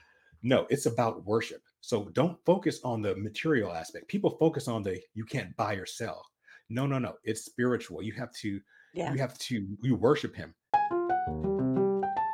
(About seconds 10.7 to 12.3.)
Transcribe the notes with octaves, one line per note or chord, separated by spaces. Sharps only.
G#5
F4
F#5
D#2
G3
C3
G3
G5
A5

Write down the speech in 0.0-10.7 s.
No, it's about worship. So don't focus on the material aspect. People focus on the you can't buy or sell. No, no, no. It's spiritual. You have to yeah, you have to you worship him